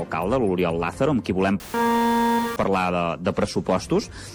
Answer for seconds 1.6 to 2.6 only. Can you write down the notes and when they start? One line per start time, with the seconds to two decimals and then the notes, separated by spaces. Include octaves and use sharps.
1.74 A#3